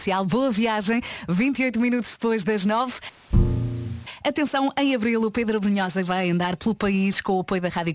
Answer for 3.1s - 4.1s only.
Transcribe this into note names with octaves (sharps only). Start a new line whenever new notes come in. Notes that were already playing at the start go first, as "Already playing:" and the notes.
F2 A#2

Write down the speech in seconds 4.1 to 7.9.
Atenção, em abril o Pedro Brunhosa vai andar pelo país com o apoio da Rádio